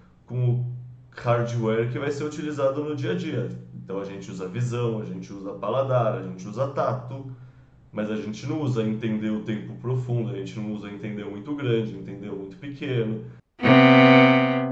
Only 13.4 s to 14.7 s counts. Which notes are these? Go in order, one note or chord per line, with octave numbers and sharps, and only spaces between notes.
C3 B3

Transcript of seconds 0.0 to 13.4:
com o hardware que vai ser utilizado no dia a dia. Então a gente usa visão, a gente usa paladar, a gente usa tato, mas a gente não usa entender o tempo profundo, a gente não usa entender muito grande, entender muito pequeno,